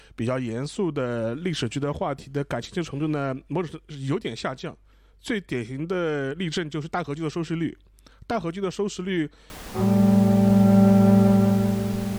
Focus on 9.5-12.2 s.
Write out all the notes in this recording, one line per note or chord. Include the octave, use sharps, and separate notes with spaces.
A2 G3